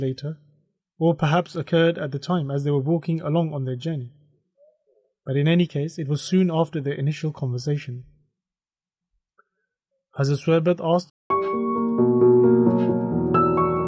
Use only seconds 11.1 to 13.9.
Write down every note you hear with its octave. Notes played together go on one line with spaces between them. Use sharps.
G3 C#6
A#3
A#3
B2
B2
A#3
F#3
F#3
E2
E2 E6
E2 C#6